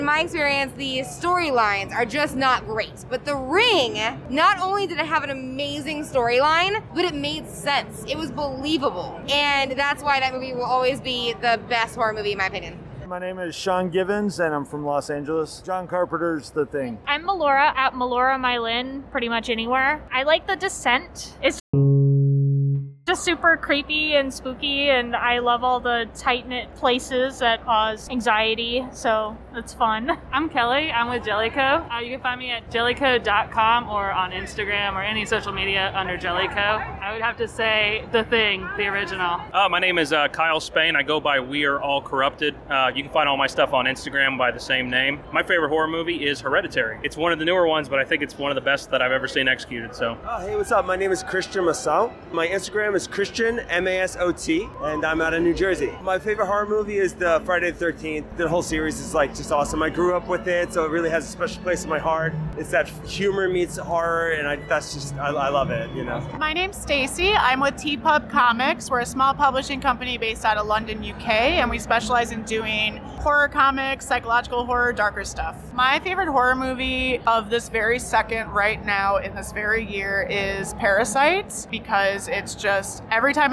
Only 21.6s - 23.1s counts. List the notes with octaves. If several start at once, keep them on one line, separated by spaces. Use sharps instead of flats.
C#3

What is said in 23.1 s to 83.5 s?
just super creepy and spooky, and I love all the tight knit places that cause anxiety. So It's fun. I'm Kelly. I'm with Jellico. Uh, you can find me at jellico.com or on Instagram or any social media under Jellico. I would have to say The Thing, the original. Uh, my name is uh, Kyle Spain. I go by We Are All Corrupted. Uh, you can find all my stuff on Instagram by the same name. My favorite horror movie is Hereditary. It's one of the newer ones, but I think it's one of the best that I've ever seen executed. So, Oh, hey, what's up? My name is Christian Masot. My Instagram is Christian M A S O T, and I'm out of New Jersey. My favorite horror movie is the Friday the 13th. The whole series is like just awesome. I grew up with it, so it really has a special place in my heart. It's that humor meets horror, and I, that's just I, I love it. You know. My name's Stacy. I'm with T-Pub Comics. We're a small publishing company based out of London, UK, and we specialize in doing horror comics, psychological horror, darker stuff. My favorite horror movie of this very second, right now, in this very year, is Parasites because it's just every time